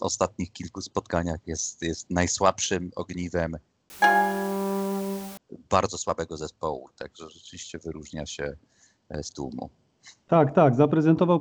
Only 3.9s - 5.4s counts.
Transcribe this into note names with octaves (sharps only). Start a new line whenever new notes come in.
G3 F4 G#5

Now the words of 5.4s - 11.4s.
bardzo słabego zespołu, także rzeczywiście wyróżnia się z tłumu. Tak, tak. Zaprezentował